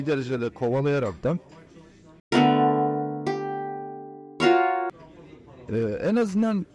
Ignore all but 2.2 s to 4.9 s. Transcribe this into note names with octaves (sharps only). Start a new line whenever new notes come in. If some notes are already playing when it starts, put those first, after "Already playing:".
D3 A3 B3 A#4
G4
F4 F#4 A#4 C#5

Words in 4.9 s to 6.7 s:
e, en azından